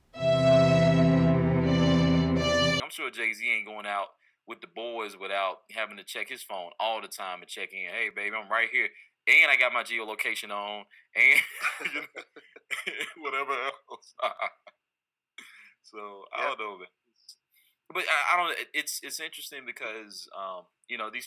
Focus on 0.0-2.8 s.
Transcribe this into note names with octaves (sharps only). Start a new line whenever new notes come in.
E2 C3 E3 E5
D5
D5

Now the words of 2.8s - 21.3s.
I'm sure Jay Z ain't going out with the boys without having to check his phone all the time and check in. Hey, baby, I'm right here, and I got my geolocation on, and you know, whatever else. so I don't know, man. But I, I don't. It's it's interesting because um, you know these